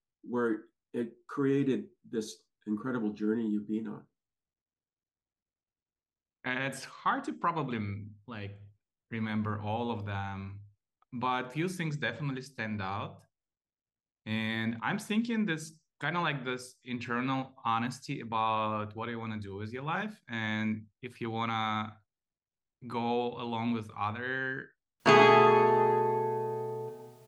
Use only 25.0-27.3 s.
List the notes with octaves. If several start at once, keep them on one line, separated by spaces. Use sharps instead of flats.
B2 A3 G#4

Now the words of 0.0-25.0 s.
where it created this incredible journey you've been on it's hard to probably like remember all of them, but few things definitely stand out. And I'm thinking this kind of like this internal honesty about what you want to do with your life and if you want to go along with other